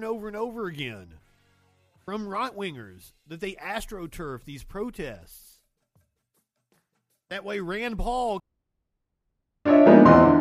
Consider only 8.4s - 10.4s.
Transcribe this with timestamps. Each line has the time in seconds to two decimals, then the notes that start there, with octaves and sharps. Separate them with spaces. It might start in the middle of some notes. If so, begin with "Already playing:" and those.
9.65 D4 F4 C#5 D#5 E5
9.86 F3 G#3 A#3 B3 D4 D#4
10.05 E2 E3 C4 D#5 C6
10.22 D3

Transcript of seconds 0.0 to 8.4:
over and over again from right wingers that they astroturf these protests. That way, Rand Paul